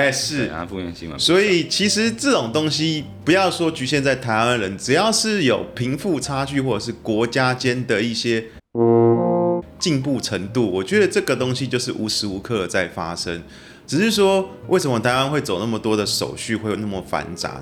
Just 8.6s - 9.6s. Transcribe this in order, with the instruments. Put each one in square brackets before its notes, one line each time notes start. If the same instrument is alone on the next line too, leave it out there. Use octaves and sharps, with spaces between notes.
[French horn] A#2
F3